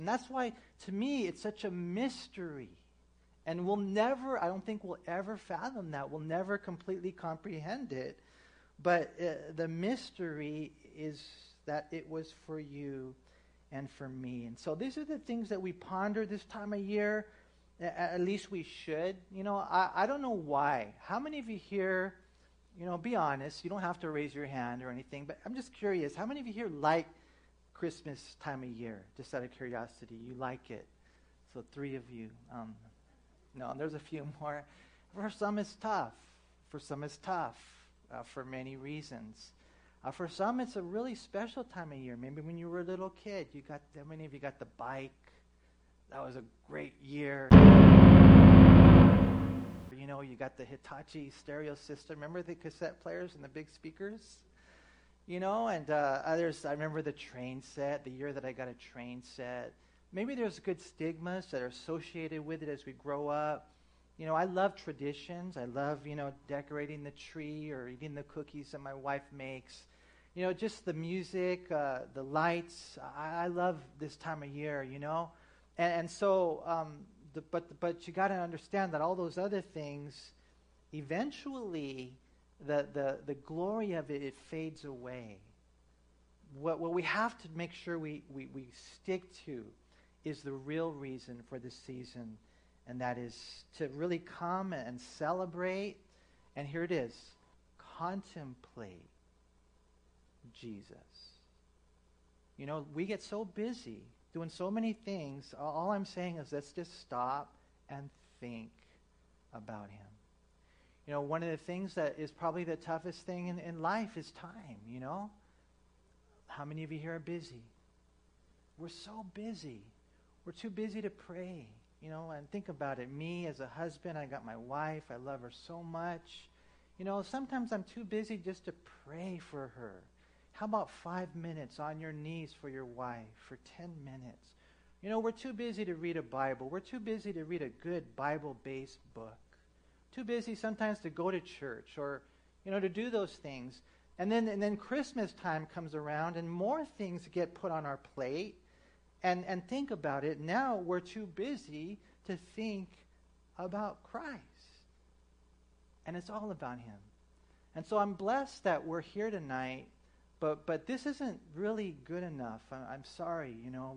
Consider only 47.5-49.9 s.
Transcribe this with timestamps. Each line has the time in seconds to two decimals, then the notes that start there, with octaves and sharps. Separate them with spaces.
47.51 G#1 F2 C3 G3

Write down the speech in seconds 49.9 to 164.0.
You know, you got the Hitachi stereo system. Remember the cassette players and the big speakers? You know, and uh, others. I remember the train set. The year that I got a train set. Maybe there's good stigmas that are associated with it as we grow up. You know, I love traditions. I love, you know, decorating the tree or eating the cookies that my wife makes. You know, just the music, uh, the lights. I, I, love this time of year, you know. And, and so, um, the, but, but you got to understand that all those other things, eventually, the, the, the glory of it, it fades away. What, what we have to make sure we, we, we stick to is the real reason for this season and that is to really come and celebrate. And here it is contemplate Jesus. You know, we get so busy doing so many things. All I'm saying is let's just stop and think about Him. You know, one of the things that is probably the toughest thing in, in life is time, you know? How many of you here are busy? We're so busy. We're too busy to pray. You know, and think about it. Me as a husband, I got my wife. I love her so much. You know, sometimes I'm too busy just to pray for her. How about five minutes on your knees for your wife for 10 minutes? You know, we're too busy to read a Bible. We're too busy to read a good Bible based book. Too busy sometimes to go to church or, you know, to do those things. And then, and then Christmas time comes around and more things get put on our plate and, and think about it. Now we're too busy to think about Christ. And it's all about Him. And so I'm blessed that we're here tonight, but, but this isn't really good enough. I, I'm sorry, you know.